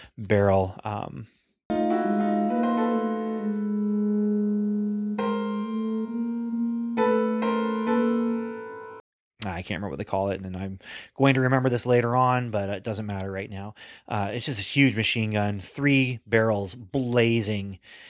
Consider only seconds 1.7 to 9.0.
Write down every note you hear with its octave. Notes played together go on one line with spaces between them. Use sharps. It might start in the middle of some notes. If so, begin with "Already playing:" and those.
Already playing: A3 D#4 F4
E4 F#4
G#3
D#4 F4
A#3 B4
C5
A4 B4
A3
G#3
G#3 A#4 C5
A3
A#3
A#3
A3 A4 B4
A#4 C5
A#3 A4 B4